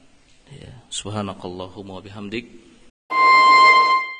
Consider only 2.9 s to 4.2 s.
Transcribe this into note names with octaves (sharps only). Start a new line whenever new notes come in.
C6